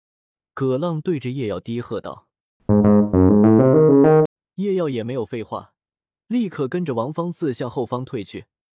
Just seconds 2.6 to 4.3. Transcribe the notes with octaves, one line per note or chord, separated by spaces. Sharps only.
G#2
G#2
F#2
G#2
A2
C3
D#3
C#3
D#3